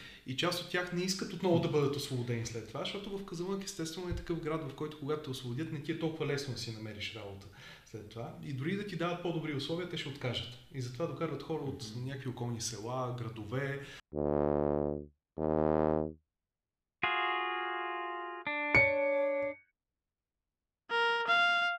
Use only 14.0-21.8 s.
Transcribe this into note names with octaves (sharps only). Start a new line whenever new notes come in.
D2
D#2
F4 F#4 G#4
D4
C#5 C#7
A#4
F5